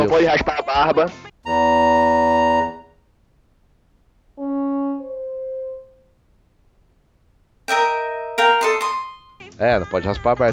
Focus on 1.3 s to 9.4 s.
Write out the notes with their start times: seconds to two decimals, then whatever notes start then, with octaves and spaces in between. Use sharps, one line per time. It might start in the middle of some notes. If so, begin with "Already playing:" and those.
1.46 E2 A#5
4.38 C#4
5.00 C5
7.68 A#4 D#5 E5 G5
8.38 A#4 F5 G5
8.61 A4 D#5 C6
8.81 C6 D#6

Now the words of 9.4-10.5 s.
É, não pode raspar a barba.